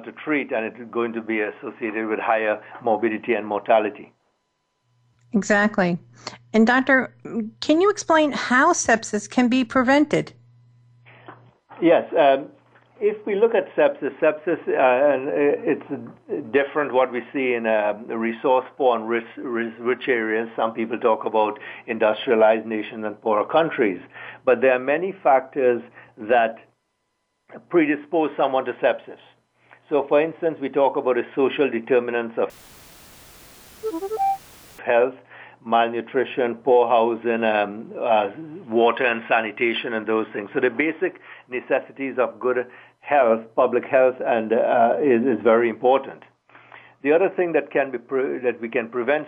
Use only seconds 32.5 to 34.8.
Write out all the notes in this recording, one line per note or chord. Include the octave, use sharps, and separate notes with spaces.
A4
E4
G4
A4
G5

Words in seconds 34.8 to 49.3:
health, malnutrition, poor housing, um, uh, water and sanitation, and those things. So, the basic necessities of good health, public health, and uh, is, is very important. The other thing that can be pre- that we can prevent